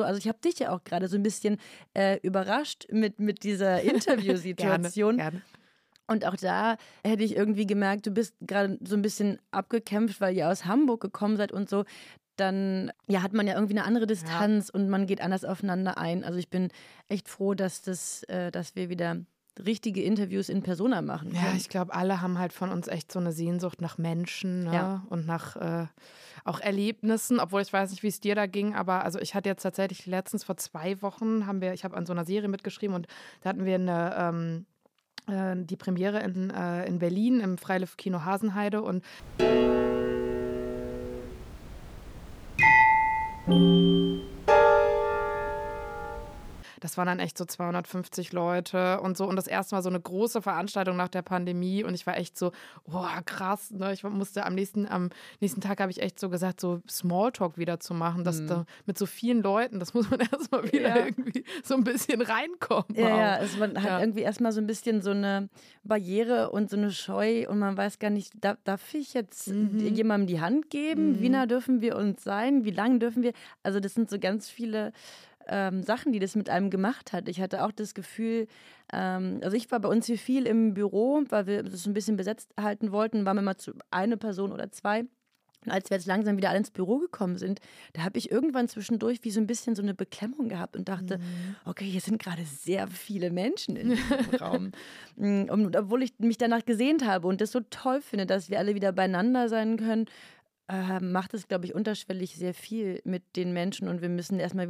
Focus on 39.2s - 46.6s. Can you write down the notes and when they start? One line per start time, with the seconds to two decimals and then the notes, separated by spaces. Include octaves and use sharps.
39.39 B2 A3 E5 G#5
42.59 A5 B6 C7 D#7
43.47 F3 C#4 G4 G7
44.48 G#4 A#4 D5 G#5 A5